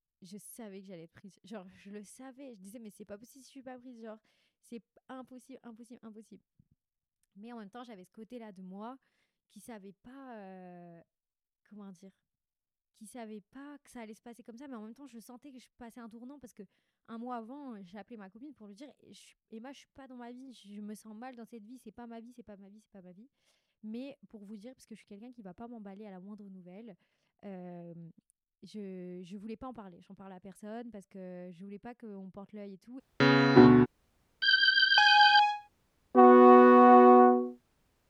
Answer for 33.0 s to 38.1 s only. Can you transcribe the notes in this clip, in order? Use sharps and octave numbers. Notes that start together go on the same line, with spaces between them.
C#3 B3
D2 B2 F#4
G6
G#5
B3 F#4